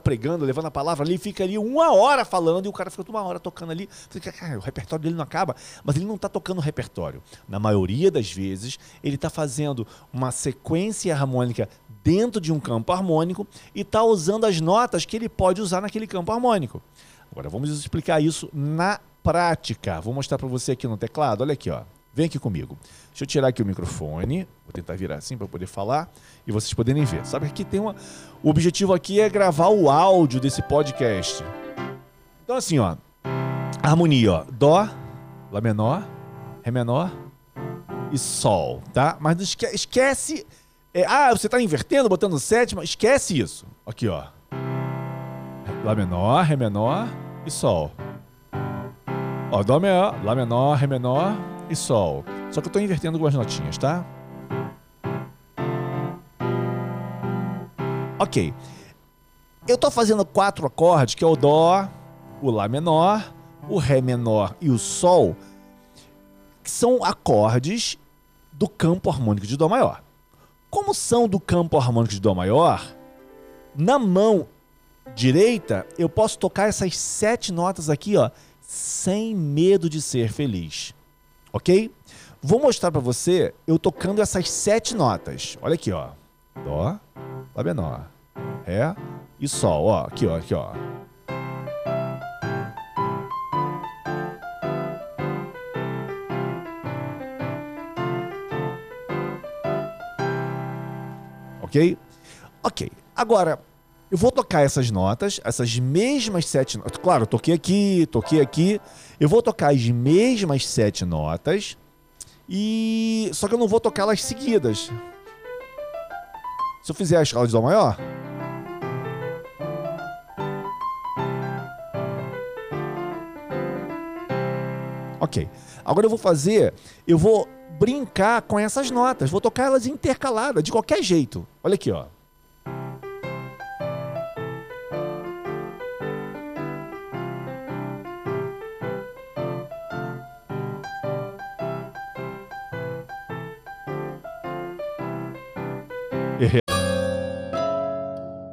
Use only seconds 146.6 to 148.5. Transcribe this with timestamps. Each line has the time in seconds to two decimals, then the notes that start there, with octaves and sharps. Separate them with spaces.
146.68 F#2 A2 C3 C#5 D#5 G5 G#5 D6
147.53 C#3 E5 F5 B5